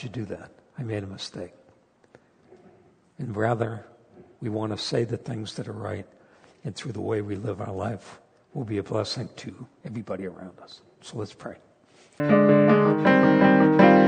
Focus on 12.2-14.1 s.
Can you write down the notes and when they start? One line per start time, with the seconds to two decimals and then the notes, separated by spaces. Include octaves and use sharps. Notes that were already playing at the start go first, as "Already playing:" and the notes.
Already playing: D3
12.29 G#3 D4
12.49 D3
12.68 G#3 D4
12.85 D#3
13.05 G3 C4
13.23 D#3
13.41 G3 C4
13.60 D#3
13.79 G3 C4 F4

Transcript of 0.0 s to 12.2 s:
you do that? I made a mistake. And rather, we want to say the things that are right, and through the way we live our life, will be a blessing to everybody around us. So let's pray.